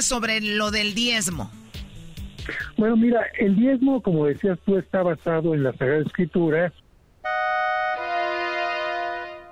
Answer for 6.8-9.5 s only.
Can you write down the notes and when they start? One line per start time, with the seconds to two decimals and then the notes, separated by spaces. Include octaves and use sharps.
7.25 D#5 F#5
7.97 F4 B4 D#5 F5